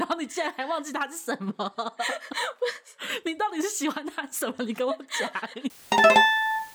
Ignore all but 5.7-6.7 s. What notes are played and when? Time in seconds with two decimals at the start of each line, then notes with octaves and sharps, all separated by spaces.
5.92 A#5
5.98 A5
6.04 E5
6.10 C5
6.16 A5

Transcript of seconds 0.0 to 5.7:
然后你竟然还忘记他是什么？你到底是喜欢他什么？你跟我讲。